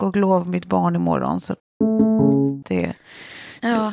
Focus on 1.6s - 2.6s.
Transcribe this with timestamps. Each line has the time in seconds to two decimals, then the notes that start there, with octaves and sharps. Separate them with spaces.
1.81 A3
1.99 A3
2.19 C#3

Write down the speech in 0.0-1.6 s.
och lov mitt barn imorgon. Så